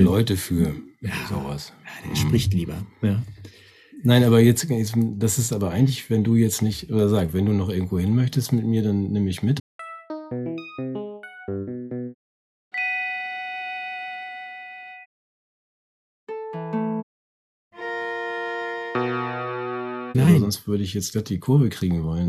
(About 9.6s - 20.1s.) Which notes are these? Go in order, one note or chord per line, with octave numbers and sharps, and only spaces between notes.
E5
D#4
B2
E3
D#6
C3
G#3
F#5
G2
B2
B2
F#5 B6 D#7
A4
E3
A3
F4 A#4
B2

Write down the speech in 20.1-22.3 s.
Nein. Sonst würde ich jetzt glatt die Kurve kriegen wollen.